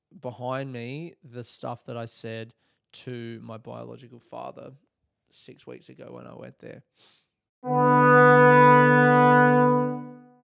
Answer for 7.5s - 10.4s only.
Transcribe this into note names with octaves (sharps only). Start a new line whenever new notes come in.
D3 B3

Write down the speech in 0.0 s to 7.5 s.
behind me the stuff that I said to my biological father six weeks ago when I went there.